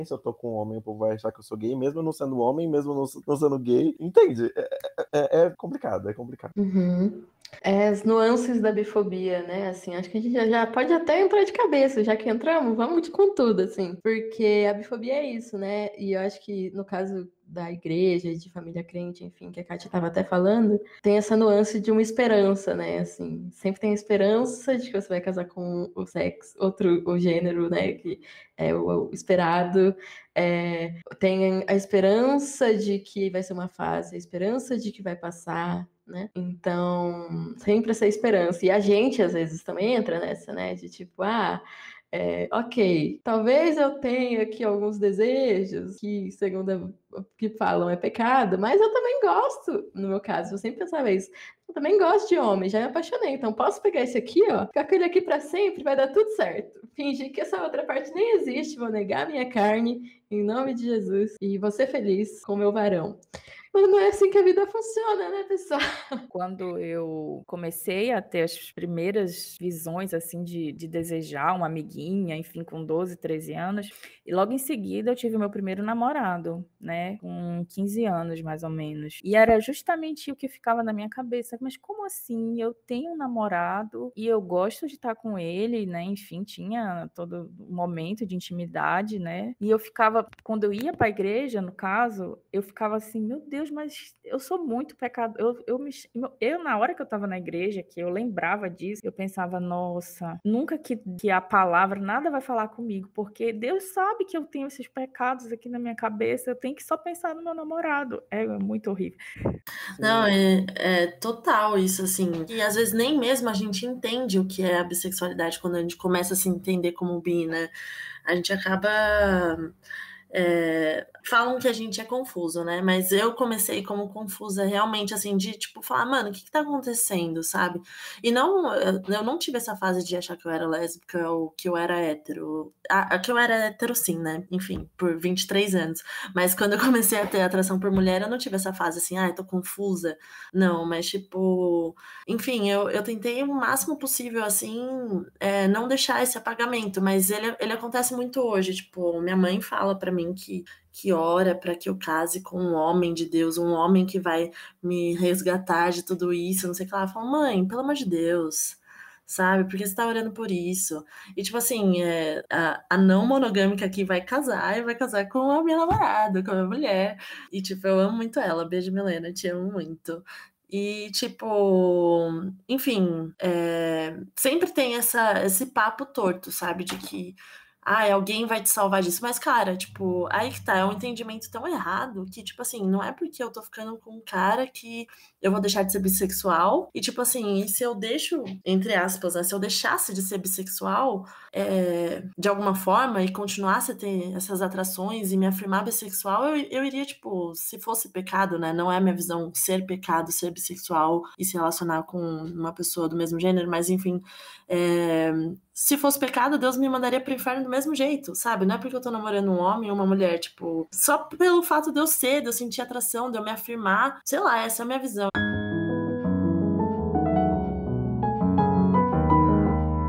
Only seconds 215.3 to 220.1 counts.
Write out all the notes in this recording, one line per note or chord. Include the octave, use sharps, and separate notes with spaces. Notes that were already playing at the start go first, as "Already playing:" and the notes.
G#2 G#6
G#2
E3
B3
B3
F#2
E3
G#3
A3 A5
E2
D#3 F#5
E5
F#3 F#5
C#2
C#2
B2
G#3
A3 G#5
F#2
C#3 G#5
F#3
B3 B5
D#2
D#3 B5
G#3
D#2